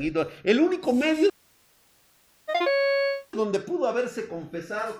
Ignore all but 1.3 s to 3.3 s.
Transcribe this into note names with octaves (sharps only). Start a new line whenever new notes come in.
D#5
F5
F4
C#5